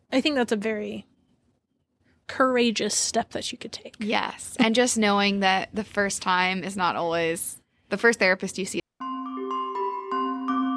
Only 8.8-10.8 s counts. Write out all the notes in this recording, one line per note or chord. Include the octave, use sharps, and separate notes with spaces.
C4 C6
D6
G4
C6
G4 B5
C4 C6
C4 D6